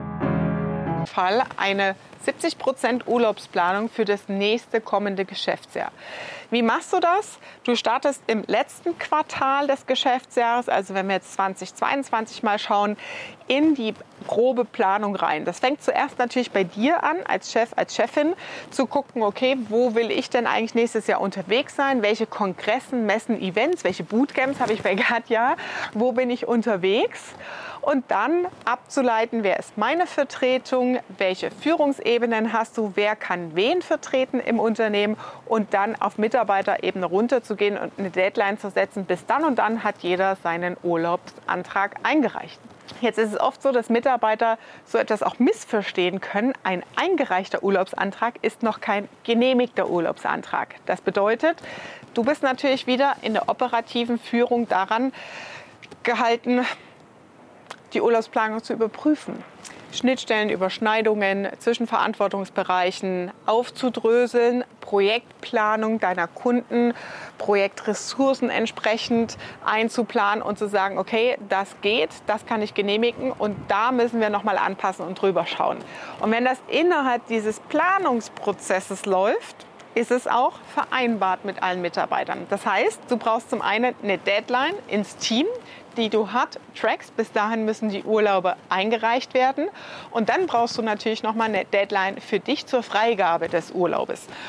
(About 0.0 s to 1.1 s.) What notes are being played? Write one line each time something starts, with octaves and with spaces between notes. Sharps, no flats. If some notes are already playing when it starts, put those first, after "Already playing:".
Already playing: E2 C#3 G#3
E2 C#3 G#3 C#4
C#3 E3